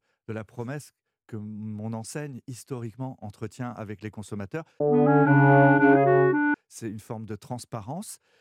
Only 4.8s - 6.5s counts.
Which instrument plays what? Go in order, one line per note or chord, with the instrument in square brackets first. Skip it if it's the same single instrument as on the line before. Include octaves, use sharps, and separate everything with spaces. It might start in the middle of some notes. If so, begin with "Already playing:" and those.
Already playing: [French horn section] D3
[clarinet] B3
C#4
[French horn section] C#3 [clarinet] D4
[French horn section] C#3 [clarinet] D4
[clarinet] G#4
F#4
D4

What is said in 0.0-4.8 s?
de la promesse que mon enseigne historiquement entretient avec les consommateurs.